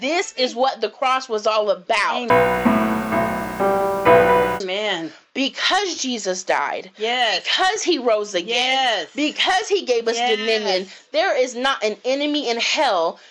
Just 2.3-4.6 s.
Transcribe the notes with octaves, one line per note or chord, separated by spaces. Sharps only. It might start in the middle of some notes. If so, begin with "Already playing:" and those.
Already playing: B1 B4
A2
B1
G3
B1 B4
B4